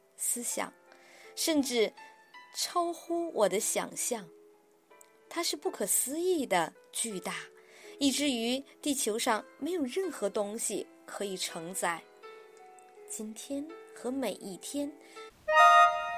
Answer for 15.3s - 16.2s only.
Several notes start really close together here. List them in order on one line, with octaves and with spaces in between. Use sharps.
D#5 A#5 D#6 F5